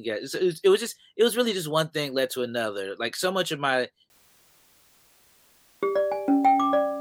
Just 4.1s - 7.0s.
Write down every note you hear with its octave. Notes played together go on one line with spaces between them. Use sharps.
G4
D5
G#5
C#4
G5
D6
D5